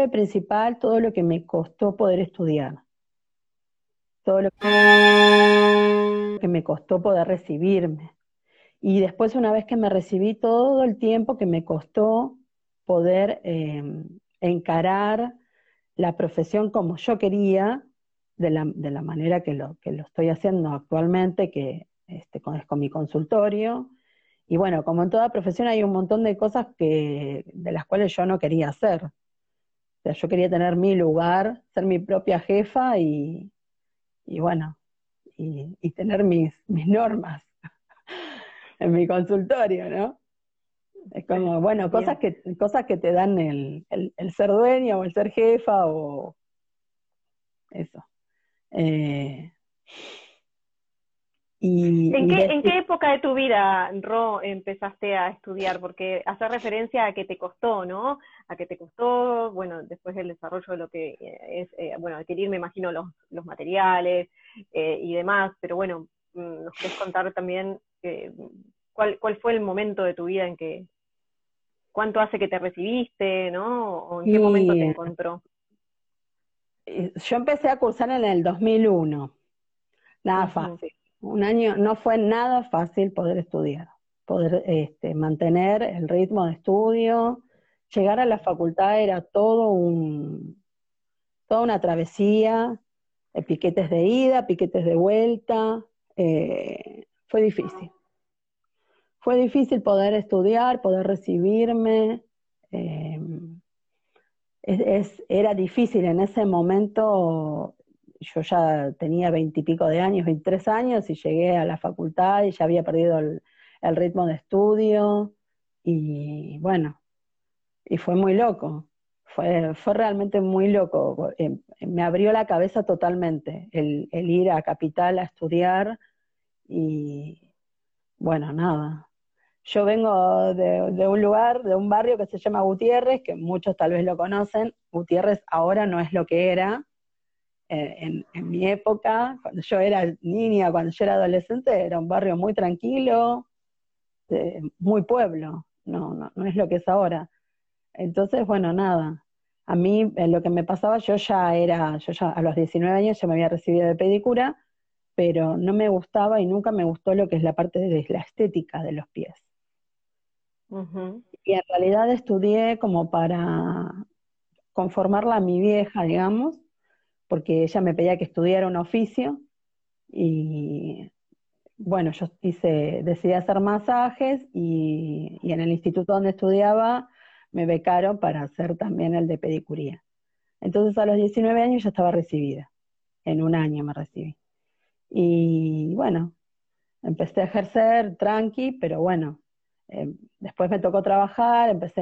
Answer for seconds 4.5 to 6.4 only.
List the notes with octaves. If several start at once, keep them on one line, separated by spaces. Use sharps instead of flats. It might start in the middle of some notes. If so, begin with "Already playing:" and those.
G#3 G#5 A6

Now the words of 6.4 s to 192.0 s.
que me costó poder recibirme. Y después, una vez que me recibí, todo el tiempo que me costó poder eh, encarar la profesión como yo quería, de la, de la manera que lo, que lo estoy haciendo actualmente, que este, con, es con mi consultorio. Y bueno, como en toda profesión hay un montón de cosas que, de las cuales yo no quería hacer. O sea, yo quería tener mi lugar, ser mi propia jefa y, y bueno, y, y tener mis, mis normas en mi consultorio, ¿no? Es como, bueno, cosas que, cosas que te dan el, el, ser dueña o el ser jefa o eso. Eh, y, ¿En, qué, ¿En qué época de tu vida, Ro, empezaste a estudiar? Porque hace referencia a que te costó, ¿no? A que te costó, bueno, después del desarrollo de lo que es, eh, bueno, adquirir, me imagino, los, los materiales eh, y demás, pero bueno, mm, nos querés contar también eh, cuál, cuál fue el momento de tu vida en que, cuánto hace que te recibiste, ¿no? ¿O en qué momento te encontró? Yo empecé a cursar en el 2001. Nada fácil. Un año, no fue nada fácil poder estudiar, poder este, mantener el ritmo de estudio. Llegar a la facultad era todo un, toda una travesía, eh, piquetes de ida, piquetes de vuelta. Eh, fue difícil fue difícil poder estudiar, poder recibirme. Eh, era difícil en ese momento yo ya tenía veintipico de años, veintitrés años, y llegué a la facultad y ya había perdido el, ritmo de estudio, y bueno, y fue muy loco, fue, fue realmente muy loco, eh, me abrió la cabeza totalmente el, ir a Capital a estudiar, y bueno, nada, yo vengo de, un lugar, de un barrio que se llama Gutiérrez, que muchos tal vez lo conocen. Gutiérrez ahora no es lo que era. Eh, en, mi época, cuando yo era niña, cuando yo era adolescente, era un barrio muy tranquilo, muy pueblo. No, no, no es lo que es ahora. Entonces, bueno, nada. A mí eh, lo que me pasaba, yo ya era, yo ya a los 19 años ya me había recibido de pedicura, pero no me gustaba y nunca me gustó lo que es la parte de la estética de los pies. Y en realidad estudié como para conformarla a mi vieja, digamos, porque ella me pedía que estudiara un oficio y bueno, yo hice, decidí hacer masajes y, y en el instituto donde estudiaba me becaron para hacer también el de pedicuría. Entonces a los 19 años ya estaba recibida, en un año me recibí. Y bueno, empecé a ejercer tranqui, pero bueno, eh, después me tocó trabajar, empecé